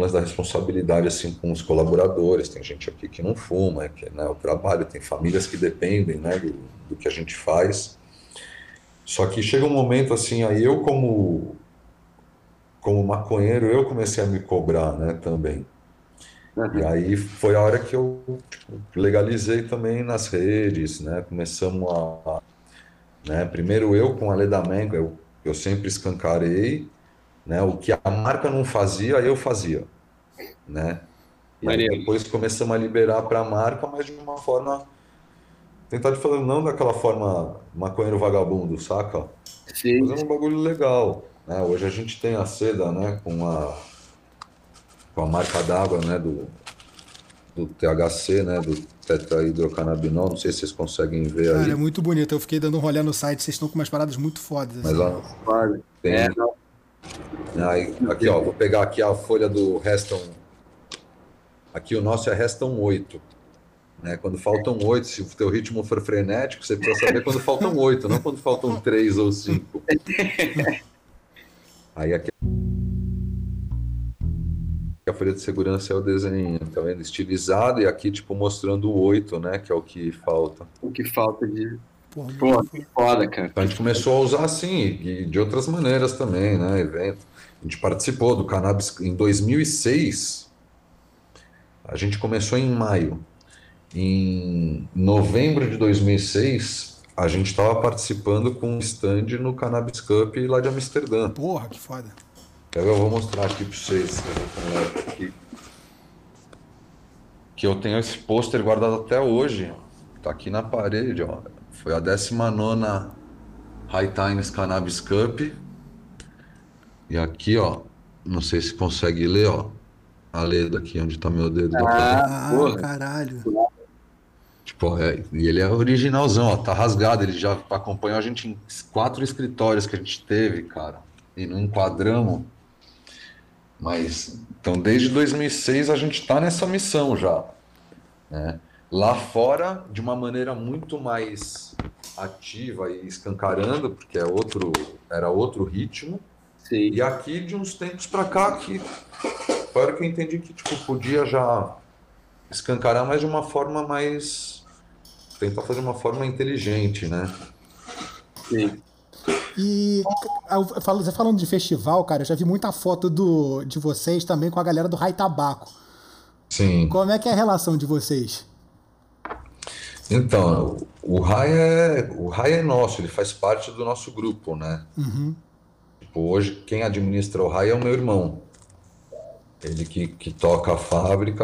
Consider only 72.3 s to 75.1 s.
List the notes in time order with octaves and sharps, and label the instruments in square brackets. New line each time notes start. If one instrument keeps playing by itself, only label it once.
[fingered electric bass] B1 F#2 A#2 F#3
A#1
D#1 E2